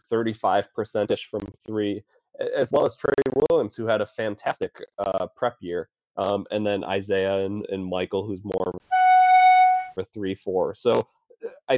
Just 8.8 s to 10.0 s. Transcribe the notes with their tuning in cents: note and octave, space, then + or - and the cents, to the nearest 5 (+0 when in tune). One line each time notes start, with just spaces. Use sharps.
F#5 +0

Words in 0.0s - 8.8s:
35% ish from three, as well as Trey Williams, who had a fantastic uh, prep year. Um, and then Isaiah and, and Michael, who's more of